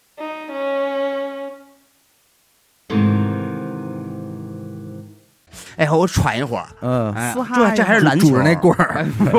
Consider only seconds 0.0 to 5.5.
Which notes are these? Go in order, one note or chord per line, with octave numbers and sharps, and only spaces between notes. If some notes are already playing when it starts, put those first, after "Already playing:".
D#4
C#4
G#2 C3 D#3 E3 A3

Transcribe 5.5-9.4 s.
哎我喘一会儿，嗯，哎，这这还是篮球拄着那棍儿，